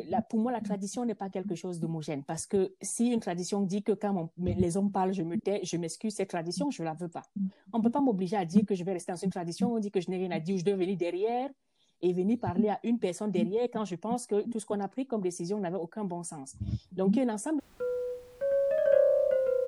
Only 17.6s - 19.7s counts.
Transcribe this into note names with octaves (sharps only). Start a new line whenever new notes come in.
B4
C#5
C#5
D#5
D5
C#5
C5 D5
C5
B4